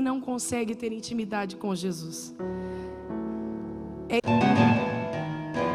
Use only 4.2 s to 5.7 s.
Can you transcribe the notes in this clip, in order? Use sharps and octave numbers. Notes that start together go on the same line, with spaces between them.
D2 G2 A#2 A5
C#3 G#3 B3 C#4 G4 F#5
F#2 A#2 D#3 G#3 C5 A5
E3
D#3
E2 E3 F3